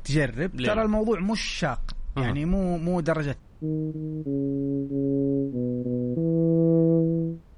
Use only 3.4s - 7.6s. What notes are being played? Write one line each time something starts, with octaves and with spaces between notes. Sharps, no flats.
D#3
D#3
C#3
C#3
B2
B2
E3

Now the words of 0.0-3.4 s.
تجرب؟ ترى الموضوع مش شاق. يعني مو مو درجة